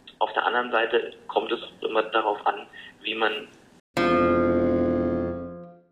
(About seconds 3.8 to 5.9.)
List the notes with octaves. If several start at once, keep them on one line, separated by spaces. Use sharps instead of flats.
E1 F2 F3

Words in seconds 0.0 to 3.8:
auf der anderen Seite kommt es immer darauf an, wie man,